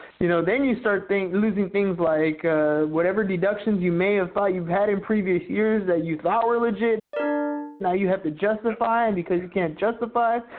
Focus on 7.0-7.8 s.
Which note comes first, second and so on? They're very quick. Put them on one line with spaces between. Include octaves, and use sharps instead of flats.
D5 A#4 D4